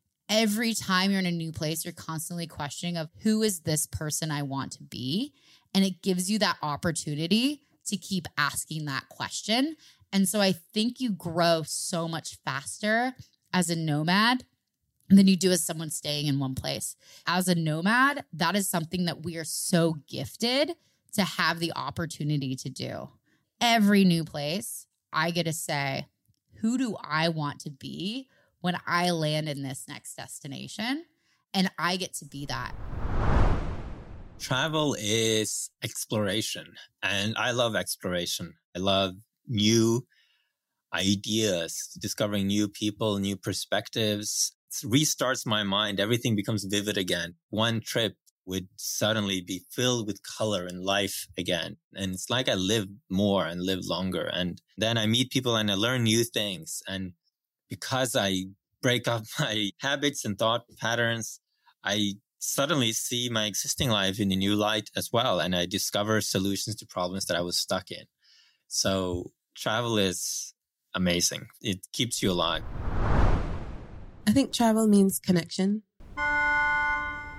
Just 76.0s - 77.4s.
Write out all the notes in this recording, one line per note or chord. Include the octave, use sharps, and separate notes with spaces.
D4 C6